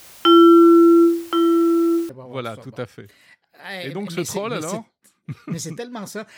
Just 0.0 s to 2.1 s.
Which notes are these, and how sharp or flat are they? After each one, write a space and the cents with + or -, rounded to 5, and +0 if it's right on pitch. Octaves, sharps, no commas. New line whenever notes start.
E4 +40
E4 +30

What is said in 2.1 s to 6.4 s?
Bon, Voilà, tout bon. à fait. Et donc, ce troll, alors? Mais c'est tellement ça.